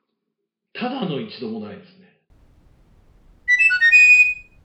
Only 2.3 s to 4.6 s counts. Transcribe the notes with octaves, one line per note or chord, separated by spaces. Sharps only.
B6
E7
F#6
A#6
D#7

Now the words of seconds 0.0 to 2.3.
ただの一度もないですね。